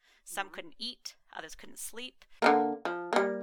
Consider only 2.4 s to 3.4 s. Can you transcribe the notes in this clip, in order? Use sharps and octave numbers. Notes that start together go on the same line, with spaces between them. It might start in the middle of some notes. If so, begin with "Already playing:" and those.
D3 G#3 A#3
F3
G3 A#3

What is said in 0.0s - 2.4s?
Some Mm-hmm. couldn't eat, others couldn't sleep,